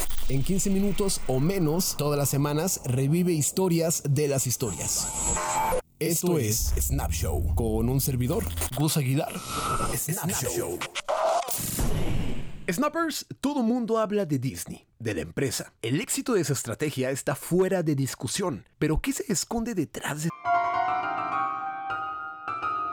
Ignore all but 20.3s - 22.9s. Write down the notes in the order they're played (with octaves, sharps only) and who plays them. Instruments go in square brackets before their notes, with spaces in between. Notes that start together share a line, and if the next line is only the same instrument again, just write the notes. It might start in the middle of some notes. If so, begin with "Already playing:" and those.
Already playing: [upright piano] C6 D6
[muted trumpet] F5 [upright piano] B5 C#6
[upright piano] A#5 C6
B5 C#6
[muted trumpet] F#5 [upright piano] A#5 C6
[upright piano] D6 E6
[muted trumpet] G5 [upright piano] D#6 F6
[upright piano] D6 E6
[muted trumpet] G5 [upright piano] C#6 D#6
[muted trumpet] G5
[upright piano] D#6 F6
D6 E6
D#6 F6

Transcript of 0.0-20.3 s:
En 15 minutos o menos, todas las semanas, revive historias de las historias. Esto es Snap Show con un servidor, Gus Aguilar. Snap, Show. Snappers, todo mundo habla de Disney, de la empresa. El éxito de esa estrategia está fuera de discusión, pero ¿qué se esconde detrás de